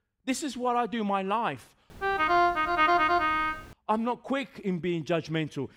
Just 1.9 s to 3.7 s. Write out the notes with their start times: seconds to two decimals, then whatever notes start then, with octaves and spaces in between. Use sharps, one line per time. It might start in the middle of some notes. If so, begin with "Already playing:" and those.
2.02 G4
2.18 D#4
2.29 F4
2.56 D#4
2.67 F4
2.77 D#4
2.88 F4
2.98 D#4
3.09 F4
3.19 D#4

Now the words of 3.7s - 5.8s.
I'm not quick in being judgmental.